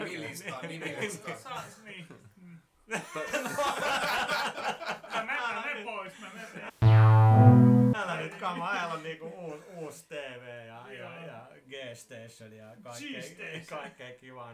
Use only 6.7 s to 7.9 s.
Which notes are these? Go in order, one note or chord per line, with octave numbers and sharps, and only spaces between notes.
A2
G#2 B2 B3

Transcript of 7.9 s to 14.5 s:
Älä nyt kama, älä on niinku uusi, uusi TV ja, ja, ja G-Station ja kaikkea, kaikkea kivaa.